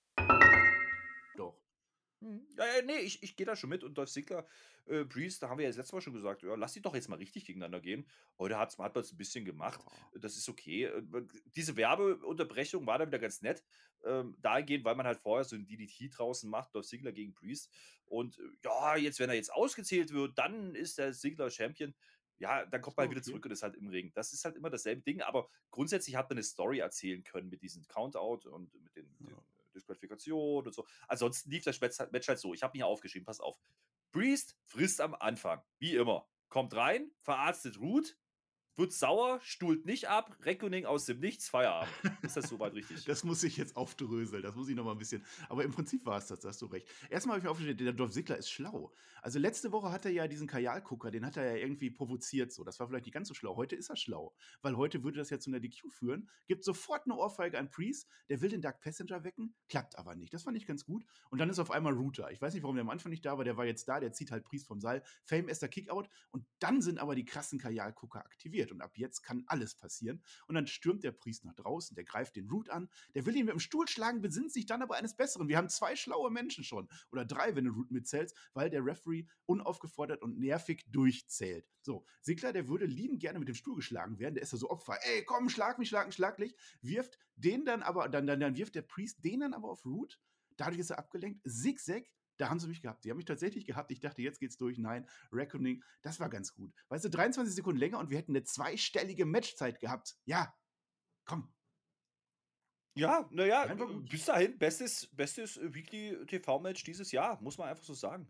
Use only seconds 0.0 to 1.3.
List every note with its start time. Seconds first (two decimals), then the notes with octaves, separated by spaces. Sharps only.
0.18 D#7
0.30 E6
0.41 A#6
0.53 C7